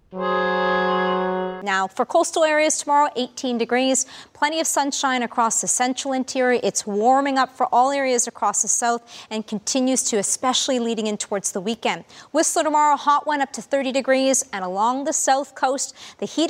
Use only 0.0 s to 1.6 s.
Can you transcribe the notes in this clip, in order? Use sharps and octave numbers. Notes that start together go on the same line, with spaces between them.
F#3 G#4 C5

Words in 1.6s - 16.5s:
Now, for coastal areas tomorrow, 18 degrees, plenty of sunshine across the central interior. It's warming up for all areas across the south and continues to, especially leading in towards the weekend. Whistler tomorrow, hot one up to 30 degrees, and along the south coast, the heat